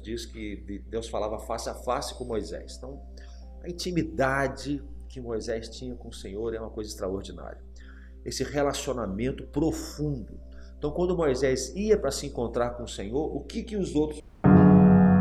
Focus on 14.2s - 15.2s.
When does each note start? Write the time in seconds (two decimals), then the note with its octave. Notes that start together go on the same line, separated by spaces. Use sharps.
14.44 G1 F#2 D3 F3 G#3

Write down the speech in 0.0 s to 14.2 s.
diz que Deus falava face a face com Moisés. Então, a intimidade que Moisés tinha com o Senhor é uma coisa extraordinária. Esse relacionamento profundo. Então, quando Moisés ia para se encontrar com o Senhor, o que, que os outros